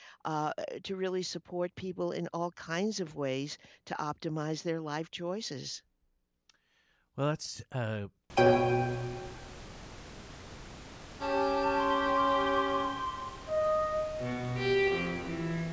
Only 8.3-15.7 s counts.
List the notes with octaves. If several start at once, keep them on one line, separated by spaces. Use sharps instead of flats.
B2 C#5 G5 D#7
C#4 G4 A5
C6
D#5
B2
G4
F2
E3